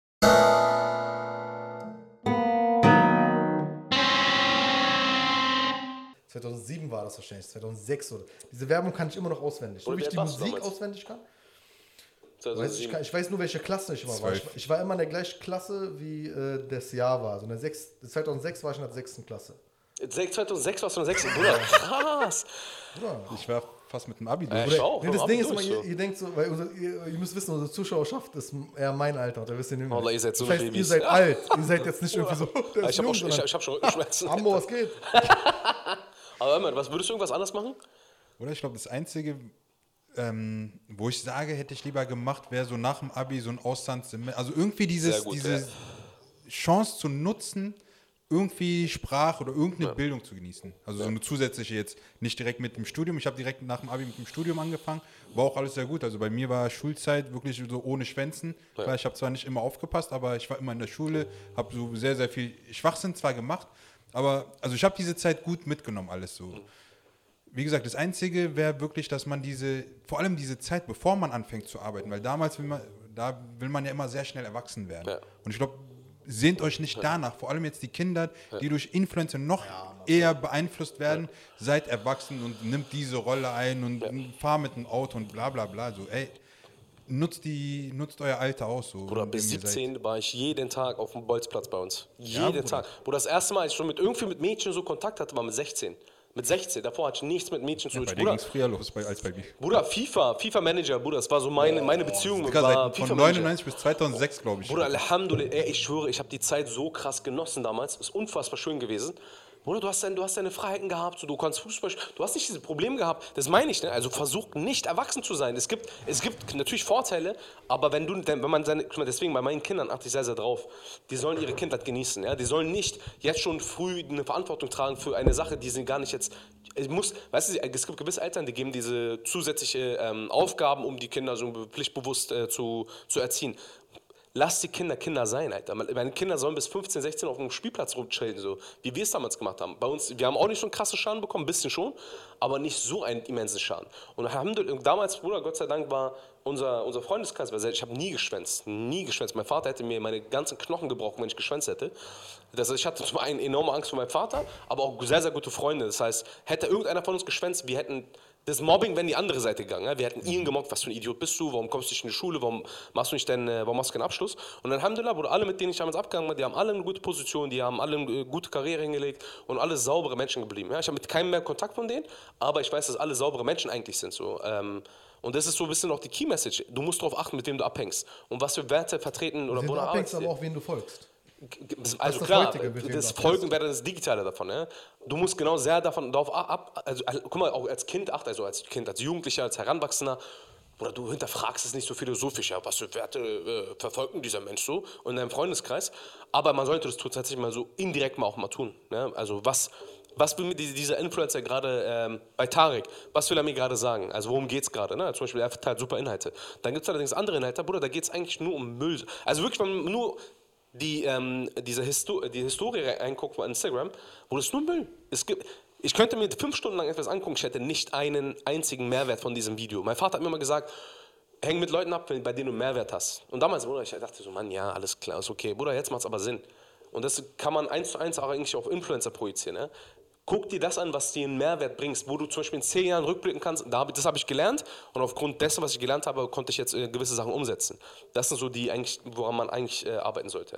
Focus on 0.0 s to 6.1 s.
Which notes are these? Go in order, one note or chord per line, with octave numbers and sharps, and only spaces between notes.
A#2 A3 B3 C#4 D4 D#5
A#3 B3
D#3 F#3 B3
C4 C#4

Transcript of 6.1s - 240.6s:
2007 war das wahrscheinlich, 2006 oder. Diese Werbung kann ich immer noch auswendig. Wie ich die Musik damals? auswendig kann. Weiß ich, ich weiß nur, welche Klasse ich immer war. Ich, ich war immer in der gleichen Klasse, wie äh, das Jahr war. Also in der sechs, 2006 war ich in der sechsten Klasse. 2006 warst du in der 6. Bruder, krass. Bruder. Ich war fast mit dem Abi Äh, durch. ich auch. Nee, das Ding ist immer, ihr, ihr denkt so, weil unser, ihr, ihr müsst wissen, unsere Zuschauerschaft ist eher mein Alter, oder wisst ihr jünger. Wallah, ihr seid so das heißt, ihr seid alt. Ihr seid jetzt nicht irgendwie so. Ich habe hab schon Rückenschmerzen. Ambo, was geht? Aber mal, was würdest du irgendwas anders machen? Oder ich glaube, das Einzige, ähm, wo ich sage, hätte ich lieber gemacht, wäre so nach dem Abi so ein Auslandssemester. Also irgendwie dieses, gut, diese ja. Chance zu nutzen, irgendwie Sprache oder irgendeine Bildung zu genießen. Also so eine zusätzliche jetzt, nicht direkt mit dem Studium. Ich habe direkt nach dem Abi mit dem Studium angefangen. War auch alles sehr gut. Also bei mir war Schulzeit wirklich so ohne Schwänzen. Klar, ich habe zwar nicht immer aufgepasst, aber ich war immer in der Schule, habe so sehr, sehr viel Schwachsinn zwar gemacht, aber also ich habe diese Zeit gut mitgenommen, alles so. Wie gesagt, das Einzige wäre wirklich, dass man diese, vor allem diese Zeit, bevor man anfängt zu arbeiten, weil damals will man, da will man ja immer sehr schnell erwachsen werden. Ja. Und ich glaube, sehnt euch nicht danach, vor allem jetzt die Kinder, die durch Influencer noch eher beeinflusst werden, seid erwachsen und nimmt diese Rolle ein und fahr mit einem Auto und bla bla bla. So, ey, nutzt die, nutzt euer Alter aus. So, Bruder, bis wenn ihr seid. 17 war ich jeden Tag auf dem Bolzplatz bei uns. Jeden Bruder. Tag. Bruder, das erste Mal, als ich schon mit irgendwie mit Mädchen so Kontakt hatte, war mit 16. Mit 16. Davor hatte ich nichts mit Mädchen zu Bei tun. dir Bruder, ging es früher los bei, als bei mir. Bruder, FIFA, FIFA Manager, Bruder, das war so meine, meine Beziehung. Digga, war FIFA von Manager. 99 bis 2006, glaube ich. Bruder, Alhamdulillah, ey, ich schwöre, ich habe die Zeit so krass genossen damals. Ist unfassbar schön gewesen. Bruder, du hast, dein, du hast deine Freiheiten gehabt, so, du kannst Fußball spielen, du hast nicht diese Probleme gehabt. Das meine ich, ne? Also versuch nicht erwachsen zu sein. Es gibt, es gibt natürlich Vorteile, aber wenn du, wenn man seine, deswegen bei meinen Kindern achte ich sehr, sehr drauf. Die sollen ihre Kindheit genießen, ja? Die sollen nicht jetzt schon früh eine Verantwortung tragen für eine Sache, die sie gar nicht jetzt es muss, weißt du, es gibt gewisse Eltern, die geben diese zusätzliche ähm, Aufgaben, um die Kinder so pflichtbewusst äh, zu, zu erziehen. Lass die Kinder Kinder sein, Alter. Meine Kinder sollen bis 15, 16 auf dem Spielplatz rumchillen, so wie wir es damals gemacht haben. Bei uns, wir haben auch nicht so einen krassen Schaden bekommen, ein bisschen schon, aber nicht so einen immensen Schaden. Und damals, Bruder, Gott sei Dank war unser, unser Freundeskreis, ich habe nie geschwänzt, nie geschwänzt. Mein Vater hätte mir meine ganzen Knochen gebrochen, wenn ich geschwänzt hätte. Das heißt, ich hatte zum einen enorme Angst vor meinem Vater, aber auch sehr, sehr gute Freunde. Das heißt, hätte irgendeiner von uns geschwänzt, wir hätten das Mobbing wäre in die andere Seite gegangen. Wir hätten ihn gemobbt, was für ein Idiot bist du, warum kommst du nicht in die Schule, warum machst du nicht deinen, warum machst du keinen Abschluss? Und dann Alhamdulillah, wurde alle, mit denen ich damals abgegangen bin, die haben alle eine gute Position, die haben alle eine gute Karriere hingelegt und alle saubere Menschen geblieben. Ja, ich habe mit keinem mehr Kontakt von denen, aber ich weiß, dass alle saubere Menschen eigentlich sind. So. Ähm, und das ist so ein bisschen auch die Key Message. Du musst darauf achten, mit wem du abhängst und was für Werte vertreten oder wo du abhängst, aber auch wen du folgst. Also das klar, das Folgen wäre das Digitale davon. Ne? Du musst genau sehr davon darauf ab, also, also, guck mal, auch als Kind, acht, also als Kind, als Jugendlicher, als Heranwachsender, oder du hinterfragst es nicht so philosophisch, ja, was für Werte äh, verfolgt dieser Mensch so in deinem Freundeskreis. Aber man sollte das tatsächlich mal so indirekt mal auch mal tun. Ne? Also was, was will mir dieser Influencer gerade ähm, bei Tarek, was will er mir gerade sagen? Also worum geht es gerade? Ne? Zum Beispiel, er verteilt super Inhalte. Dann gibt es allerdings andere Inhalte, Bruder, da geht es eigentlich nur um Müll. Also wirklich nur die, ähm, diese Histo die Historie reinguckt von Instagram, wo das nur Müll. Gibt, ich könnte mir fünf Stunden lang etwas angucken, ich hätte nicht einen einzigen Mehrwert von diesem Video. Mein Vater hat mir immer gesagt, häng mit Leuten ab, bei denen du Mehrwert hast. Und damals, Bruder, ich dachte so, Mann, ja, alles klar, ist okay. Bruder, jetzt macht es aber Sinn. Und das kann man eins zu eins auch eigentlich auf Influencer projizieren. Ne? Guck dir das an, was dir einen Mehrwert bringst, wo du zum Beispiel in zehn Jahren rückblicken kannst. das habe ich gelernt und aufgrund dessen, was ich gelernt habe, konnte ich jetzt äh, gewisse Sachen umsetzen. Das sind so die, eigentlich, woran man eigentlich äh, arbeiten sollte.